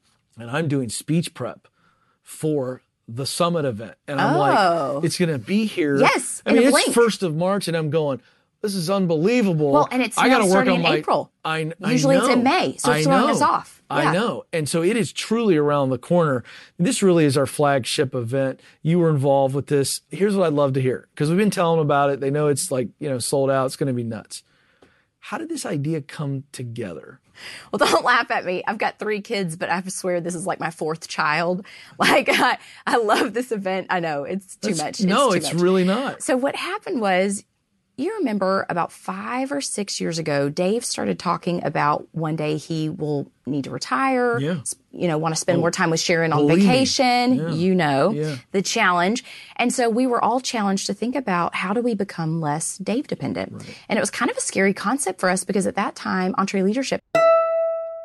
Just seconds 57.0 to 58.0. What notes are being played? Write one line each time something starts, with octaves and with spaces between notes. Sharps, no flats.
E5